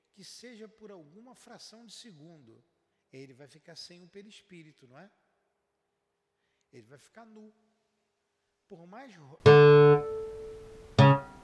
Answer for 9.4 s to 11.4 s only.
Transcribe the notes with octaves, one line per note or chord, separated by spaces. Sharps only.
D3
C#3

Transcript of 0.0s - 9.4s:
que seja por alguma fração de segundo, ele vai ficar sem o perispírito, não é? Ele vai ficar nu. Por mais